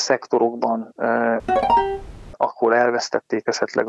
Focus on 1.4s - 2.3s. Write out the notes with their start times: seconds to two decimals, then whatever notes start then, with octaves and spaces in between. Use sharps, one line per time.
1.48 F#4
1.55 C#5
1.63 G5
1.70 A#5
1.77 G4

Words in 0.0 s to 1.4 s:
szektorokban eh,